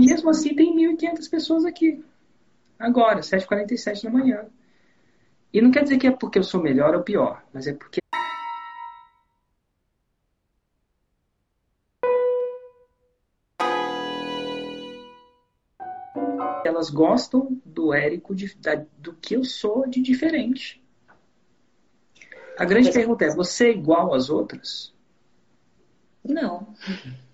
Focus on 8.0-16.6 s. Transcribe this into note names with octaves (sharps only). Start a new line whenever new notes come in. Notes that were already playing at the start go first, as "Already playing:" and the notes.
A#5 B5 E6 A#6 B6 C#7
B4
E1 F3 B3 G#4 B4
F#5 G5
C#4 D4 B4 F5
C#5 D5 F#5 C6 D#6 E6